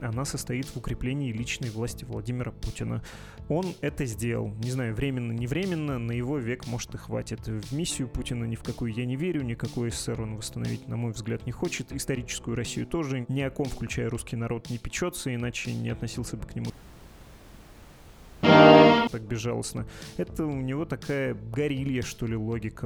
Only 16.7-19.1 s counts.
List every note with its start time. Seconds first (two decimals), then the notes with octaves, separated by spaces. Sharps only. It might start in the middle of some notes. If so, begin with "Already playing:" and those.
18.44 G2 D#3 A#3